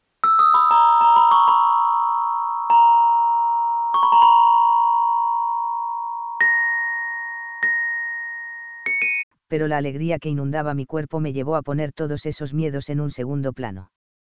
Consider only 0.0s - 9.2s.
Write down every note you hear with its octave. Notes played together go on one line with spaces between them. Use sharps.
E6
D#6
B5
A#5
A#5
B5
C#6
B5
A#5
C#6
B5
A#5
B5
A#6
A#6
C#7
D#7